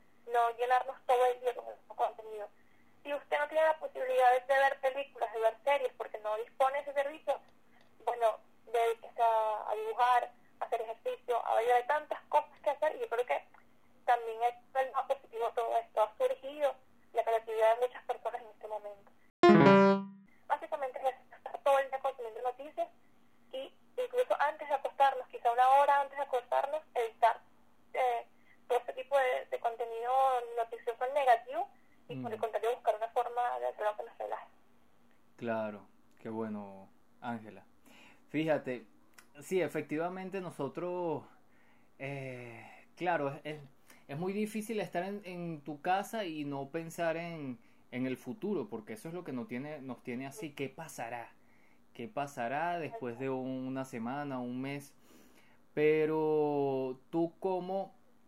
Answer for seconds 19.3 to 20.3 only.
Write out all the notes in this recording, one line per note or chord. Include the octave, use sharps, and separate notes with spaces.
F4
G#3
E3
C#3
G3